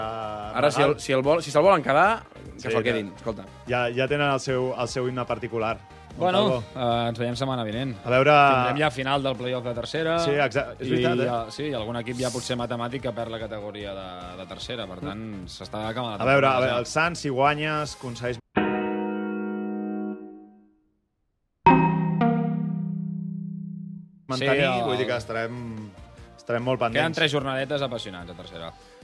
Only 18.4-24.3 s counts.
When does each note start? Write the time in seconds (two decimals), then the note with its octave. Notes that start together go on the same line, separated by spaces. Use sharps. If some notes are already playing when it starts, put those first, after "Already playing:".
18.57 G#3 D#4 F#4 A#4 B4
21.66 E3 G3 C4 D#4 F#4 A#5
22.21 A#3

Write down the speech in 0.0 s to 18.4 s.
Ara, si, el, si, el vol, si se'l volen quedar, que Sí, se'l que- quedin, escolta. Ja, ja tenen el seu, el seu himne particular. Bueno, eh, ens veiem setmana vinent. A veure- Tindrem ja final del playoff de tercera. Sí, exacte. És veritat, I, eh? Sí, algun equip ja potser matemàtic que perd la categoria de, de tercera. Per tant, s'està acabant la A veure, a temporada veure, el Sants, si guanyes, aconsegueix